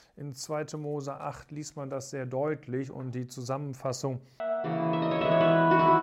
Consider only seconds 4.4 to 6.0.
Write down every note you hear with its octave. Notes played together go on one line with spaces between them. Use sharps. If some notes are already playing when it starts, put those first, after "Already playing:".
Already playing: A#3 E5 F#5
C#3 E3 A#3
E5
D#5
C#5
E3 G#3 B3 E5
C#5
B4
F#4
D#3 F#3 B3 E4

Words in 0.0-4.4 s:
In 2. Mose 8 liest man das sehr deutlich und die Zusammenfassung